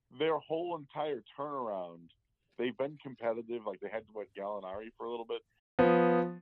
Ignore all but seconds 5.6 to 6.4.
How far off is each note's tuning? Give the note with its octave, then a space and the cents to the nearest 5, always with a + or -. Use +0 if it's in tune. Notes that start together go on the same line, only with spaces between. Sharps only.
F3 +5 B3 +0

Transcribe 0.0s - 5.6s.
their whole entire turnaround, they've been competitive. Like, they had to what Gallinari for a little bit.